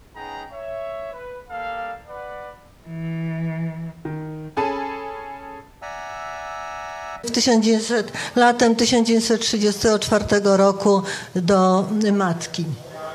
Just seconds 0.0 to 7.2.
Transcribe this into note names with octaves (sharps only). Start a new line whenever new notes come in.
B3 C#4 D#4 G#4 G5 A#5
C#5 E5
B4
G3 A#3 A4 F5
B4 D5 F#5
E3
D#3
C#4 G#4 A4 G#5 A5 B5
D5 E5 F#5 G#5 A#5 E6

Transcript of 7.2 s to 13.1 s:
w 1900, latem 1934 roku do matki.